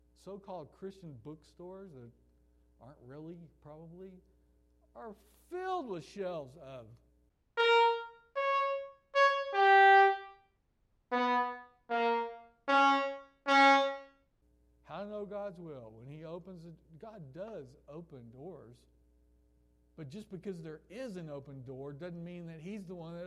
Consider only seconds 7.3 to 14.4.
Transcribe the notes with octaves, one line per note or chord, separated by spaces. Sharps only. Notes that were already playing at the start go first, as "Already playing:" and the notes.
A#4
C#5
C#5
G4
B3
A#3
C#4
C#4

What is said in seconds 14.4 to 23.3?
how to know God's will. When He opens it, God does open doors. But just because there is an open door doesn't mean that He's the one that